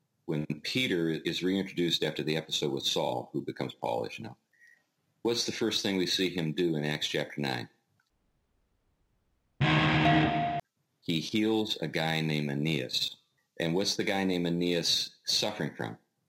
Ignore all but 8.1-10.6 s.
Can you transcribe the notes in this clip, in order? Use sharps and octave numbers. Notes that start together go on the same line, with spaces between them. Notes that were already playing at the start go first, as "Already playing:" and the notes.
D2 D#3
F5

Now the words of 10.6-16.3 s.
He heals a guy named Aeneas. And what's the guy named Aeneas suffering from?